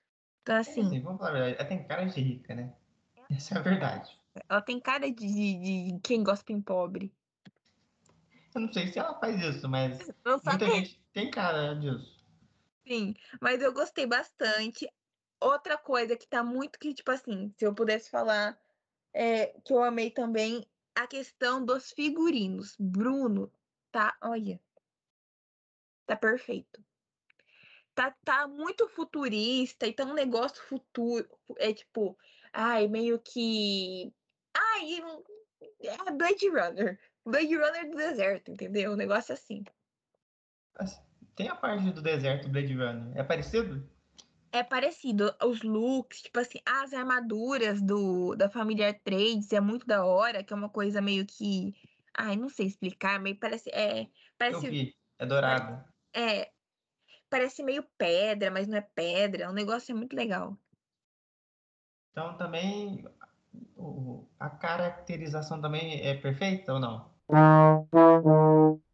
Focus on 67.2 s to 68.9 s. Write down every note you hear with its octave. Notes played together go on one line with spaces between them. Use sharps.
D#3
E3
D#3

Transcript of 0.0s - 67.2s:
Então, assim. É, assim vamos falar a verdade, ela tem cara de rica, né? Essa é a verdade. Ela tem cara de, de, de quem gosta em pobre. Eu não sei se ela faz isso, mas muita gente tem cara disso. Sim, mas eu gostei bastante. Outra coisa que tá muito que, tipo assim, se eu pudesse falar, é, que eu amei também, a questão dos figurinos. Bruno, tá, olha, tá perfeito. Tá, tá muito futurista e tá um negócio futuro, é tipo, ai, meio que, ai, é Blade Runner. Blade Runner do deserto, entendeu? Um negócio assim. Tem a parte do deserto Blade Runner. É parecido? É parecido. Os looks, tipo assim, as armaduras do, da família Trades é muito da hora, que é uma coisa meio que. Ai, não sei explicar, meio parece. É, parece, Eu vi, é dourado. É. Parece meio pedra, mas não é pedra. O negócio é muito legal. Então também a caracterização também é perfeita ou não?